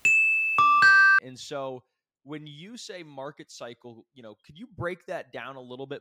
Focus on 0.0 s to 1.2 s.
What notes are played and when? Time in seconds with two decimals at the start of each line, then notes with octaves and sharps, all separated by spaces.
0.05 E7
0.58 D6
0.82 G6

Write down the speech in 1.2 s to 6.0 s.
And so when you say market cycle, you know, could you break that down a little bit